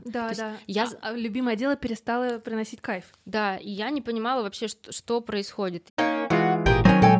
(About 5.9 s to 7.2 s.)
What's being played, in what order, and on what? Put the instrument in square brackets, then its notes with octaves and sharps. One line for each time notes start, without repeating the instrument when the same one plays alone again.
[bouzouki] A#3 C#4 [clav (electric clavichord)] D#4
[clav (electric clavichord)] E3 G#3 F4 [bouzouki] F#4
[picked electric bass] G#1 A#2 [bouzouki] G4 G#4 A#4
[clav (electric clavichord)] D#3 C4 [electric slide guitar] F#3 C#5 [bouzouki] C#4 G#5
[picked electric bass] A#2 G#3 [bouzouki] A4 G5 G#5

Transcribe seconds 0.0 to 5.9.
Да, да. Я... А, а любимое дело перестало приносить кайф. Да, и я не понимала вообще, что, что происходит.